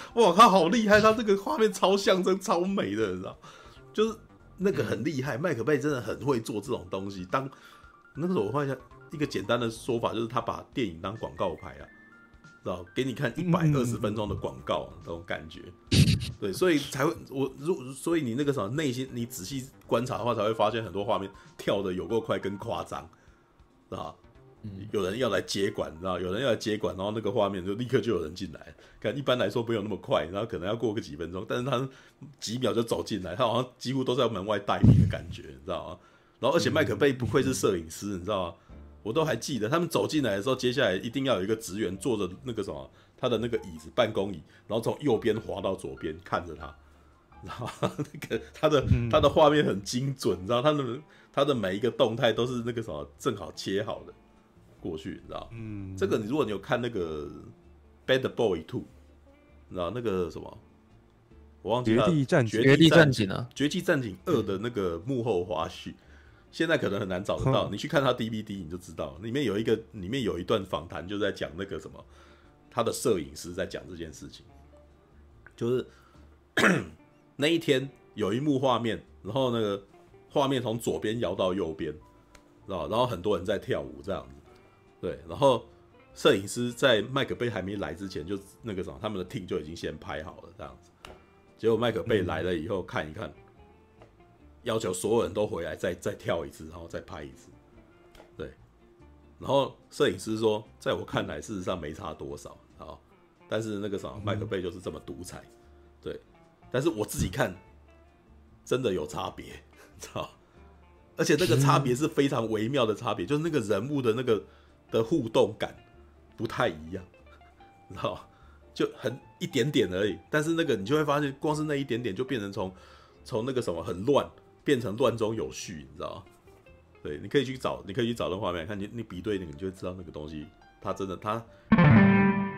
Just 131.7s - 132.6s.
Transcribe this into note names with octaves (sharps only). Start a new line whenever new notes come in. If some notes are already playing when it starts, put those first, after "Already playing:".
A3
F3
D3
A2
G3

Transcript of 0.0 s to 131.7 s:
哇他好厉害，他这个画面超象征、超美的，你知道？就是那个很厉害，麦克贝真的很会做这种东西。当那个时候我换一下。一个简单的说法就是他把电影当广告牌啊，知道？给你看一百二十分钟的广告，那种感觉，对，所以才会我如所以你那个什么内心，你仔细观察的话，才会发现很多画面跳的有够快跟夸张，知有人要来接管，你知道？有人要来接管，然后那个画面就立刻就有人进来。看一般来说没有那么快，然后可能要过个几分钟，但是他几秒就走进来，他好像几乎都在门外待命的感觉，你知道吗？然后而且麦克贝不愧是摄影师，你知道吗？我都还记得，他们走进来的时候，接下来一定要有一个职员坐着那个什么，他的那个椅子，办公椅，然后从右边滑到左边看着他，然后那个他的他的画面很精准，你知道，他的他的每一个动态都是那个什么正好切好的过去，你知道，嗯，这个你如果你有看那个《Bad Boy Two》，你知道？那个什么，我忘记了，绝地战绝地战警。啊，绝地战警二的那个幕后花絮。现在可能很难找得到，你去看他 DVD 你就知道，里面有一个，里面有一段访谈，就在讲那个什么，他的摄影师在讲这件事情，就是那一天有一幕画面，然后那个画面从左边摇到右边，知道，然后很多人在跳舞这样子，对，然后 摄影师在麦克贝还没来之前，就那个什么，他们的 team 就已经先拍好了这样子，结果麦克贝来了以后看一看。要求所有人都回来再再跳一次，然后再拍一次，对。然后摄影师说，在我看来，事实上没差多少啊。但是那个什么，麦克贝就是这么独裁，对。但是我自己看，真的有差别，知道？而且那个差别是非常微妙的差别，就是那个人物的那个的互动感不太一样，知道？就很一点点而已。但是那个你就会发现，光是那一点点就变成从从那个什么很乱。变成乱中有序，你知道？对，你可以去找，你可以去找那画面，看你你比对那个，你就会知道那个东西，它真的它